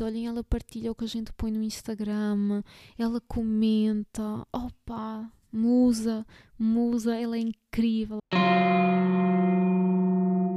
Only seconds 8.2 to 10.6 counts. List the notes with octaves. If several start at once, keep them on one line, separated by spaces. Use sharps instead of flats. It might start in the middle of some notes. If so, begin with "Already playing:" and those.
F#3 F4